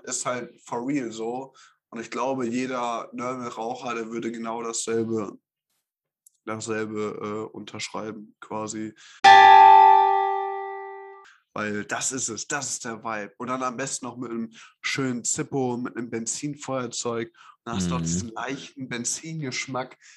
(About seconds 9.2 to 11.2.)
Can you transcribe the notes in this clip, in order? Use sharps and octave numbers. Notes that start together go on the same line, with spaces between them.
G4 G#5 A5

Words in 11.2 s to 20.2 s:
Weil das ist es, das ist der Vibe. Und dann am besten noch mit einem schönen Zippo, mit einem Benzinfeuerzeug. Dann hast du Mhm. diesen leichten Benzingeschmack